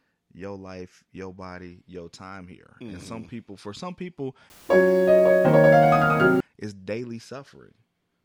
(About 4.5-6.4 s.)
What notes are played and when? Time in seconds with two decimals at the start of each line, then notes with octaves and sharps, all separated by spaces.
4.69 F#3 C#4 F4 C#5
5.07 D#5
5.25 C#5
5.45 D#3 A#3 D#4 C5
5.54 C#5
5.64 C#5
5.72 F5
5.83 F#5
5.92 D#6
6.01 F6
6.10 D#6
6.19 C3 F#3 C4 F6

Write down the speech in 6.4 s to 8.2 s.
it's daily suffering.